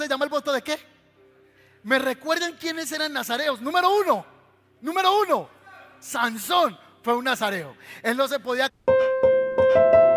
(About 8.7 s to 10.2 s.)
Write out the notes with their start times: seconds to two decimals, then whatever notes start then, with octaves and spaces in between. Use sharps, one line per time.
8.88 C5
9.23 C5
9.58 C5
9.75 E5
9.93 E5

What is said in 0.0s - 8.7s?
¿Se llama el voto de qué? ¿Me recuerdan quiénes eran nazareos? Número uno, número uno, Sansón fue un nazareo. Él no se podía